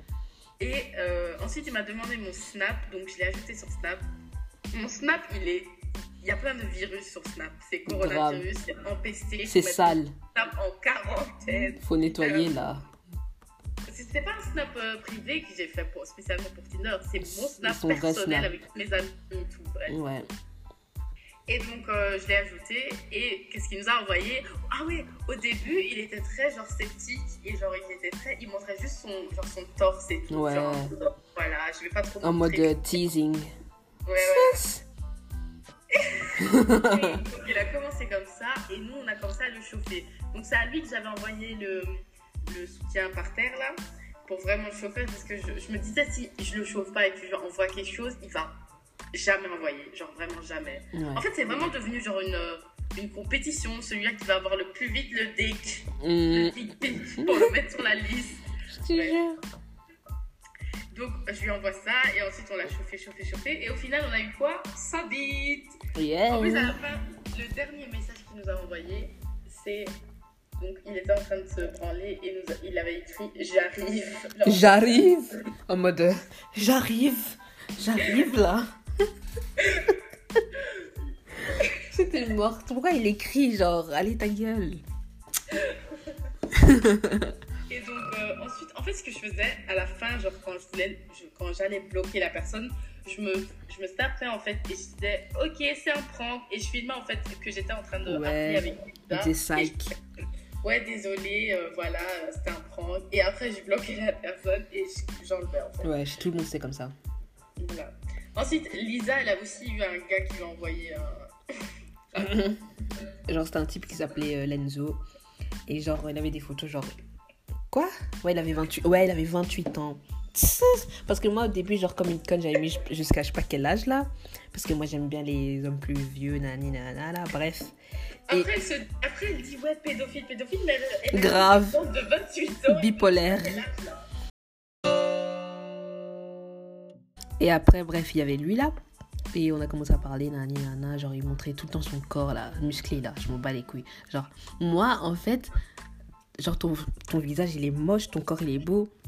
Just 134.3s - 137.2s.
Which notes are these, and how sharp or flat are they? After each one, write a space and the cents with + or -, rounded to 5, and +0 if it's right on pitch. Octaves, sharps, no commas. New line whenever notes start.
F3 +45 D4 +0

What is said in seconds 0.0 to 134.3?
Et euh, ensuite, il m'a demandé mon Snap, donc je l'ai ajouté sur Snap. Mon Snap, il est. Il y a plein de virus sur Snap. C'est coronavirus, c'est empesté. C'est sale. Snap en quarantaine. Faut nettoyer là. C'est pas un Snap euh, privé que j'ai fait pour, spécialement pour Tinder. C'est mon Snap son personnel Snap. avec tous mes amis et tout. Bref. Ouais. Et donc, euh, je l'ai ajouté. Et qu'est-ce qu'il nous a envoyé? Ah oui, au début, il était très genre sceptique. Et genre, il était très. Il montrait juste son, genre, son torse et tout. Ouais. Genre, voilà, je vais pas trop. En mode euh, teasing. Ouais, ouais. Et donc, il a commencé comme ça. Et nous, on a commencé à le chauffer. Donc, c'est à lui que j'avais envoyé le, le soutien par terre là. Pour vraiment le chauffer. Parce que je, je me disais, si je le chauffe pas et que je lui envoie quelque chose, il va jamais envoyer. Genre, vraiment jamais. Ouais. En fait, c'est vraiment devenu genre une, euh, une compétition. Celui-là qui va avoir le plus vite le deck, le dick pic, pour le mettre sur la liste. Je te jure. Donc, je lui envoie ça et ensuite on l'a chauffé, chauffé, chauffé. Et au final, on a eu quoi? 100 bits Yeah. En plus, à la fin, le dernier message qu'il nous a envoyé, c'est. Donc, il était en train de se branler et nous a- il avait écrit J'arrive. Genre, J'arrive. En mode euh, j'arrive. J'arrive là. C'était morte. Pourquoi il écrit genre allez ta gueule Et donc, euh, ensuite, en fait, ce que je faisais à la fin, genre quand je voulais, je- quand j'allais bloquer la personne, je me, je me tapais en fait et je disais, ok, c'est un prank. Et je filmais en fait que j'étais en train de Ouais. appeler avec psych. Ouais, désolé, euh, voilà, c'était un prank. Et après, je bloquais la personne et je- j'enlevais en fait. Ouais, chez tout le monde c'est comme ça. Voilà. Ensuite, Lisa, elle a aussi eu un gars qui lui a envoyé un. Genre c'était un type qui s'appelait euh, Lenzo. Et genre il avait des photos genre... Quoi? Ouais il avait 28, ouais, il avait 28 ans. Parce que moi au début genre comme une conne j'avais mis jusqu'à je sais pas quel âge là. Parce que moi j'aime bien les hommes plus vieux, nani nana là, bref. Et Après, elle, se... Après, elle dit, ouais, pédophile, pédophile, mais elle, elle a Grave. femme de 28 ans. Bipolaire. A.